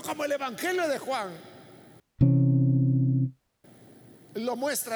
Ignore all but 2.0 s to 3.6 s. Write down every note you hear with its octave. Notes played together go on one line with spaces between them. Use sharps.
C3 E3 C4 C#4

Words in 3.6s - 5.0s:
lo muestra